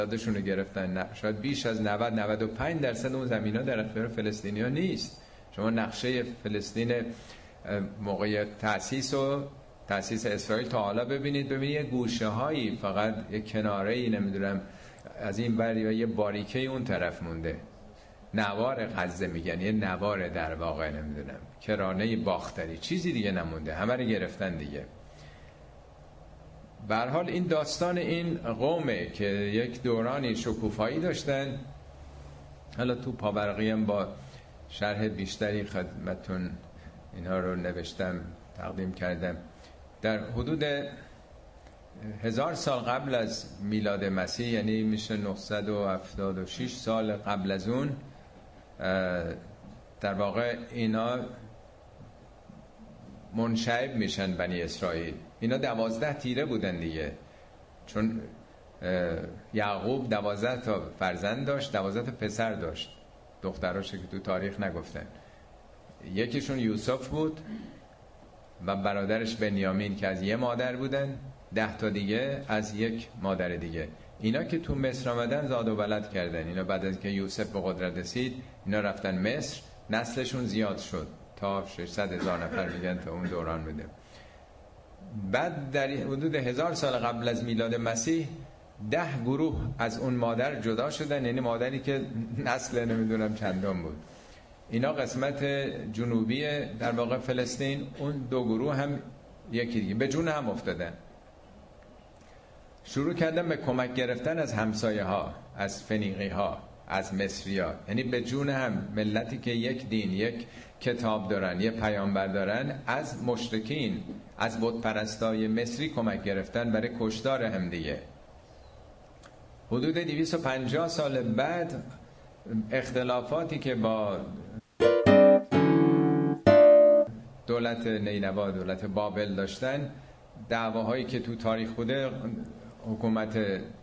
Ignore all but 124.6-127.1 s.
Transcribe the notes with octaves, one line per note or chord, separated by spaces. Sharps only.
F4 A#4 B4 D5
G3 C4 D4 G#4 D5 D#5
D3 E3 F#3 C#4 F#4
A3 D4 D#4 F4 D5 E5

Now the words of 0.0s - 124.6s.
رو گرفتن. شاید بیش از 90 95 درصد اون زمینا در اختیار فلسطینیا نیست. شما نقشه فلسطین موقع تاسیس و تاسیس اسرائیل تا حالا ببینید ببینید یه گوشه هایی فقط یه کناره ای نمی‌دونم از این بر یه باریکه اون طرف مونده. نوار غزه میگن یه نوار در واقع نمی‌دونم. کرانه باختری چیزی دیگه نمونده همه رو گرفتن دیگه. حال این داستان این قومه که یک دورانی شکوفایی داشتن. حالا تو پاورقی با شرح بیشتری خدمتون اینها رو نوشتم تقدیم کردم. در حدود هزار سال قبل از میلاد مسیح یعنی میشه 976 سال قبل از اون در واقع اینا منشعب میشن بنی اسرائیل. اینا دوازده تیره بودن دیگه. چون یعقوب دوازده تا فرزند داشت دوازده تا پسر داشت. دختراش که تو تاریخ نگفتن. یکیشون یوسف بود و برادرش بنیامین که از یه مادر بودن. ده تا دیگه از یک مادر دیگه. اینا که تو مصر آمدن زاد و ولد کردن. اینا بعد از که یوسف به قدرت رسید اینا رفتن مصر نسلشون زیاد شد. تا 600 هزار نفر میگن تا اون دوران بوده. بعد در حدود هزار سال قبل از میلاد مسیح ده گروه از اون مادر جدا شدن. یعنی مادری که نسل نمی‌دونم چندم بود. اینا قسمت جنوبی در واقع فلسطین اون دو گروه هم یکی دیگه. به جون هم افتادن. شروع کردن به کمک گرفتن از همسایه ها از فنیقی ها از مصری ها یعنی به جون هم ملتی که یک دین یک کتاب دارن یه پیامبر دارن از مشرکین از بتپرستای مصری کمک گرفتن برای کشدار هم دیگه. حدود 250 سال بعد اختلافاتی که با